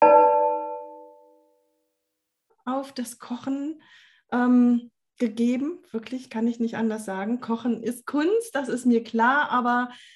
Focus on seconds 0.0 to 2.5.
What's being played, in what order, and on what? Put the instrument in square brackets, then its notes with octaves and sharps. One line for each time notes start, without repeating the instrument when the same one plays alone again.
[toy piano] D#4 B4 D5 A5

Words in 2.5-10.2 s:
auf das Kochen ähm, gegeben. Wirklich, kann ich nicht anders sagen. Kochen ist Kunst, das ist mir klar, aber